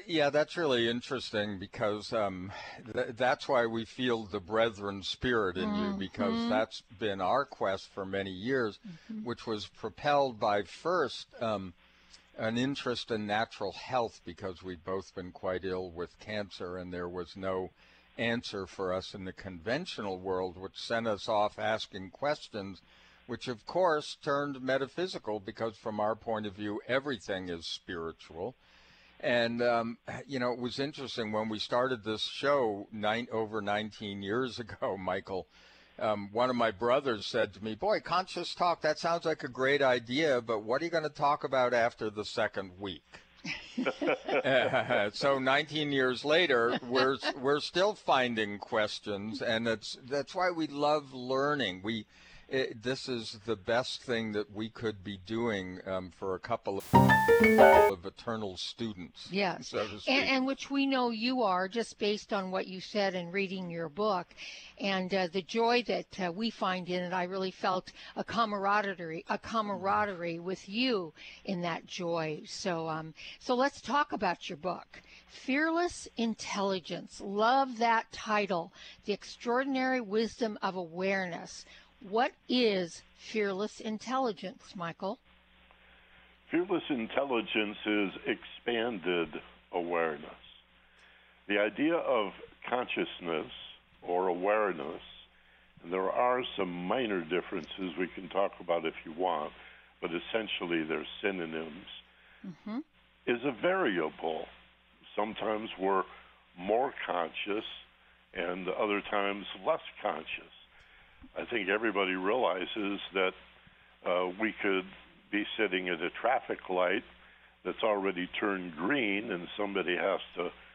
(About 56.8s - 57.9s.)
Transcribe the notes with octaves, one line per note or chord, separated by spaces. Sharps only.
C3 G3 A#5
A5 A6
A#4
A3 C#7
G4 C#5 D#5 F5 A5 F#6
G#4 D#5 A5 A#5